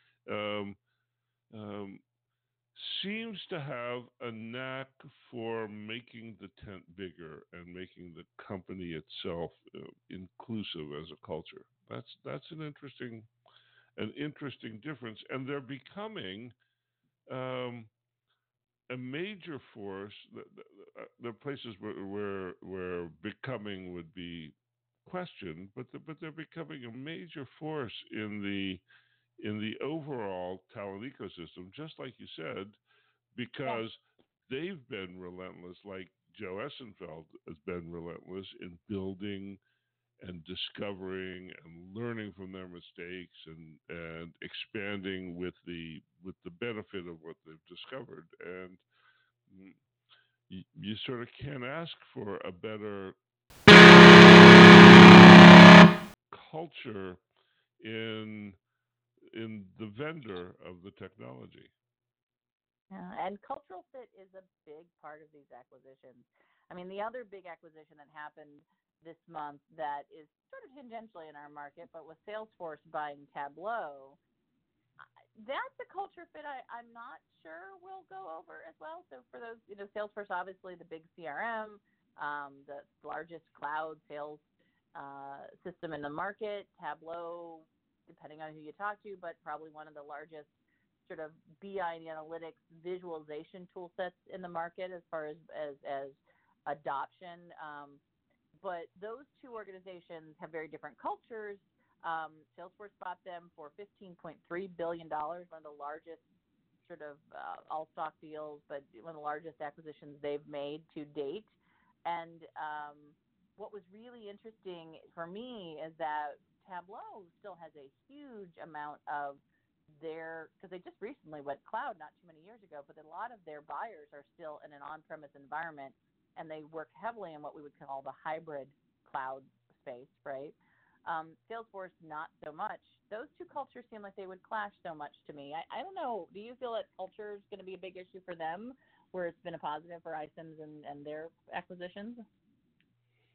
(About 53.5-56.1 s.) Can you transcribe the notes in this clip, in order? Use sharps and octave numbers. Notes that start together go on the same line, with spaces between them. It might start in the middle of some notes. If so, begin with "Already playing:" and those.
F3 G#3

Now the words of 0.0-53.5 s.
um, um, seems to have a knack for making the tent bigger and making the company itself uh, inclusive as a culture. That's that's an interesting an interesting difference, and they're becoming um, a major force. There are places where, where where becoming would be questioned, but the, but they're becoming a major force in the in the overall talent ecosystem, just like you said, because yeah. they've been relentless, like Joe Essenfeld has been relentless in building and discovering and learning from their mistakes and and expanding with the with the benefit of what they've discovered and you, you sort of can't ask for a better